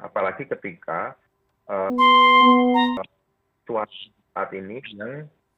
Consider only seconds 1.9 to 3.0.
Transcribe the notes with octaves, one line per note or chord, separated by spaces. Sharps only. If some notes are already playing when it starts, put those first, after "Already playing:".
Already playing: B3
C6
B3
A#5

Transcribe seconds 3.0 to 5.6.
cuaca saat ini yang